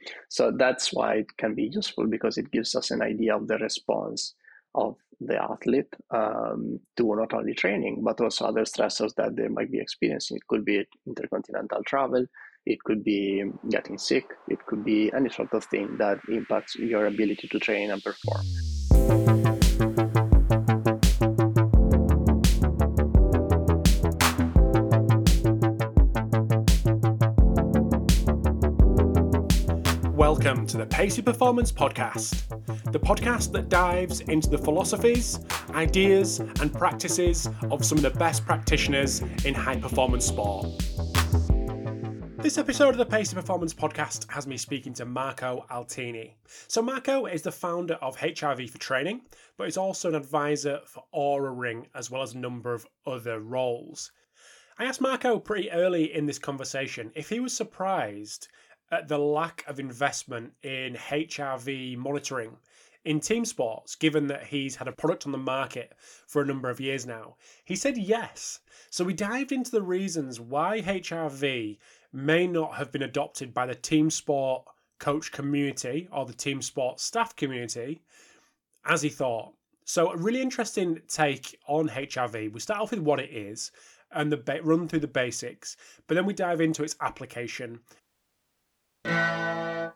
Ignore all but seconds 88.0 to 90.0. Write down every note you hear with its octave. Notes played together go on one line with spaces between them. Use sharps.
A2 E3